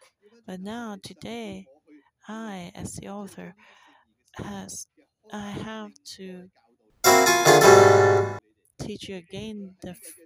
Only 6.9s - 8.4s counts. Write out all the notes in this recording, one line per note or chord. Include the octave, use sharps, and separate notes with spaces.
A#3 C4 E4 F#4 C5 F5
F4 G#5 C#6
D3 D#3 A3 F4 G#4
G#2 B2 G3 A3 A4